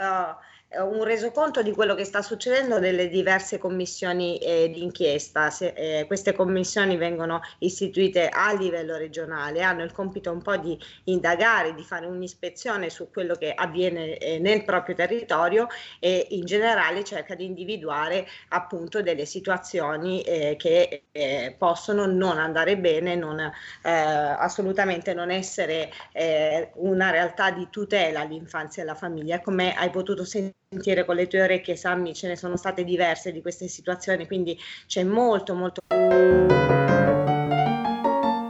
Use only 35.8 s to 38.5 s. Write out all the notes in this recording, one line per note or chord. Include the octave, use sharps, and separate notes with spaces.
F#3 E5
F#3 C5
D#2
C#3 B4
C#3 B4
G1 C5
D3 C#5
D3 F#5
D3 F5
F#5
A#3 G5
A#3 G#5
C#4 A#5
A#3 A5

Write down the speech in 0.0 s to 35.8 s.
eh, un resoconto di quello che sta succedendo nelle diverse commissioni eh, d'inchiesta. Se, eh, queste commissioni vengono istituite a livello regionale, hanno il compito un po' di indagare, di fare un'ispezione su quello che avviene eh, nel proprio territorio e in generale cerca di individuare appunto delle situazioni eh, che eh, possono non andare bene, non, assolutamente non essere una realtà di tutela all'infanzia e alla famiglia, come hai potuto sentire sentire con le tue orecchie, Sammy, ce ne sono state diverse di queste situazioni, quindi c'è molto molto